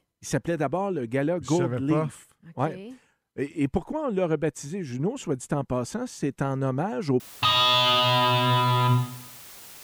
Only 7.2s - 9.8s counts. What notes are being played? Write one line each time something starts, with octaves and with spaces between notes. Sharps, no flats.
B2 D#5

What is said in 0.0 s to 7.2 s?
s'appelait d'abord le gala Je Gold. Leaf. OK. Ouais. Et, et pourquoi on l'a rebaptisé Juno, soit dit en passant, c'est en hommage au